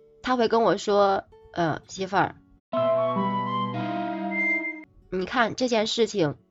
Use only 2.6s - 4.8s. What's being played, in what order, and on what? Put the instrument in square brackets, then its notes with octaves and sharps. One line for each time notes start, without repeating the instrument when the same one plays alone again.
[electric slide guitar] B2 B3 [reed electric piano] E5 E6 [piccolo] C6
[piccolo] C#6
[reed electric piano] G3 [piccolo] B5
[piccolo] C6
[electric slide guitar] D#4 E4 [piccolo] F5
[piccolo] C7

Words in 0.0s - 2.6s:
他会跟我说。嗯，媳妇儿，